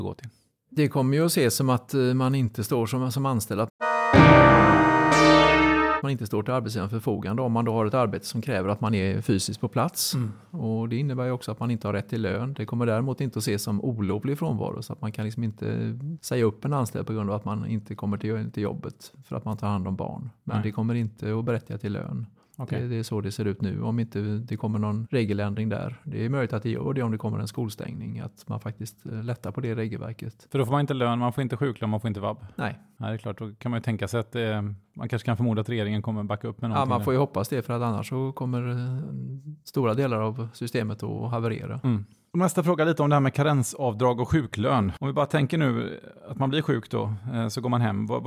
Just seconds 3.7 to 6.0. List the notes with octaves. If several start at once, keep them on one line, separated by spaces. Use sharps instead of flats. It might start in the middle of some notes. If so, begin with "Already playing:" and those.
A#3 B4 D#5
C2 G#2 C3 D#3 E3 C#4 D4
D4 D#4 A4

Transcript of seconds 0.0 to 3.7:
att gå till? Det kommer ju att ses som att eh, man inte står som, som anställd, att